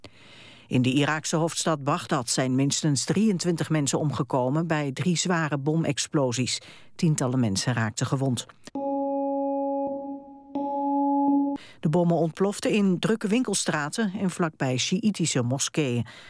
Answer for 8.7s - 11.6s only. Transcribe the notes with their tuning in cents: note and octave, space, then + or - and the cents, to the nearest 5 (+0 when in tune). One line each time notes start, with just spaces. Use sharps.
C#4 +0
C#4 +25